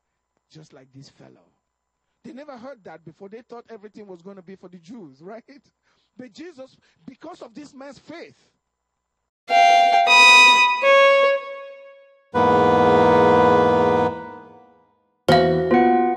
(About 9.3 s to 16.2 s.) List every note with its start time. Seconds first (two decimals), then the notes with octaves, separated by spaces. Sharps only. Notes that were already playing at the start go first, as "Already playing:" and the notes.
9.49 F5 G5
10.08 B5 D#6
10.83 C#5
12.35 E2 G#2 A#3 B3 B4
15.28 E2 F#4 C5 F5
15.71 B3 F4 F#5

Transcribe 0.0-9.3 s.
just like this fellow. They never heard that before. They thought everything was going to be for the Jews, right? But Jesus, because of this man's faith,